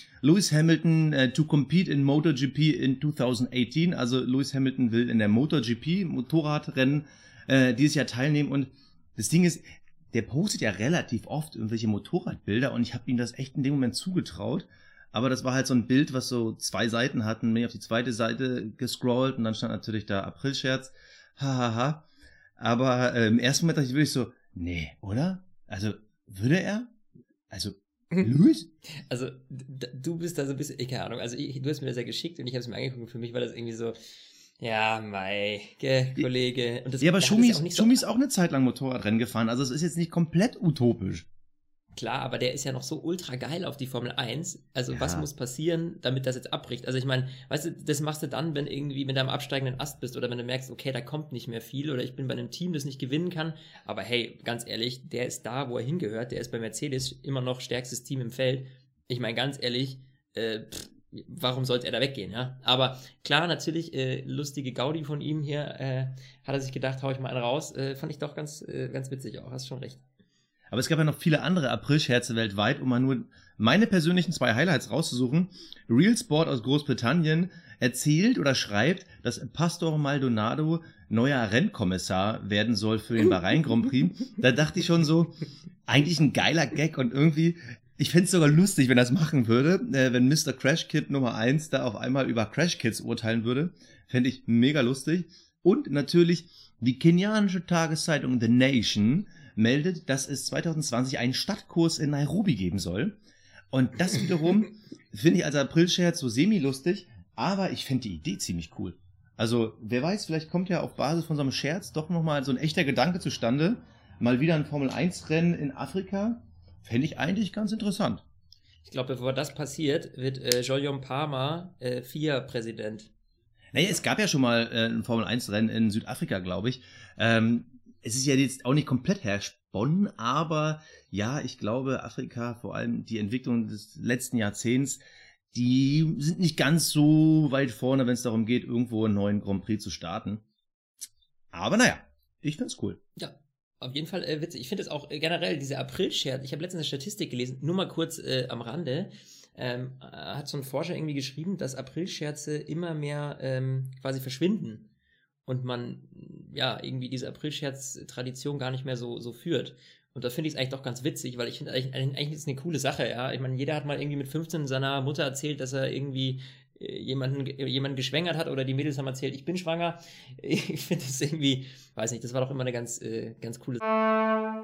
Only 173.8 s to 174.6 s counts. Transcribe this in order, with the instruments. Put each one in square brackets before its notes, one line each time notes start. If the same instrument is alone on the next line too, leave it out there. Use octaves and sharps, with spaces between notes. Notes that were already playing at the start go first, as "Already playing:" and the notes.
Already playing: [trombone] A3